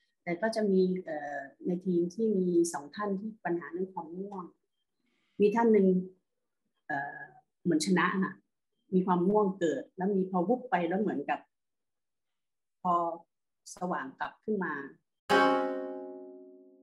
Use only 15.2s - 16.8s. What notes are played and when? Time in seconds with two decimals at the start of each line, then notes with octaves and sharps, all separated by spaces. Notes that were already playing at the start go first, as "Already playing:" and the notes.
15.30 G#3 C4 C#4 F#4